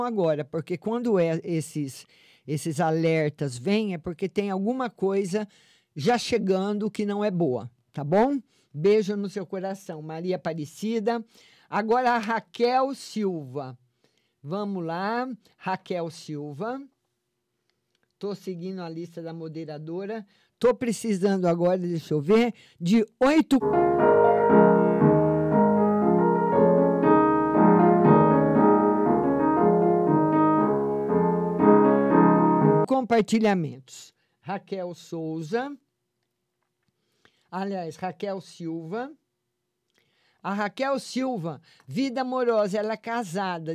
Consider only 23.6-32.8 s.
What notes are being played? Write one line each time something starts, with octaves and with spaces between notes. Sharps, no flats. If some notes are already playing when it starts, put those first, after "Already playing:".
Already playing: D#2 C#3 G#3
F4
G#1 G#2 G#3 A#4
A#4
F5
A#4
C#2 C#3 F3 G#3 A#4
D#2 D#3 G#3
G#1 G#2 G#3 A#4
G#4
C#2 C#3 F3 G#3 F4
A#4
A#4
A#4
F1 F2 F3 G#3 C#5
C#4
D#2 C#3 G#3 D#4
A#1 G#2 F3 G#3 D#4
F4
F1 D#2 D#3 G#3 D#4
C#4
A#1 G#2 G#3 D#4
D#2 C#3 G#3 F4
C#4
D#4
G#1 G#2 F3 G#3 F4
F4
G#1 G#2 D#3 G#3 D#4
D#4
C#2 C#3 G#3
F2 F3 G#3
C#2 C#3 G#3 D#4
C#4
C#2 C#3 F3 D#4
D#4
D#3 G#3 D#4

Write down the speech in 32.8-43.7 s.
compartilhamentos. Raquel Souza. Aliás, Raquel Silva. A Raquel Silva, vida amorosa, ela é casada,